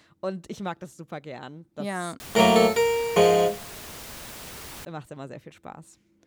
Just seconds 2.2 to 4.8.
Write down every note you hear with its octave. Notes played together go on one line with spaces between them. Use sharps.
A2 F#3 A#3 A#4
A4
A#4
G#2 F3 G#3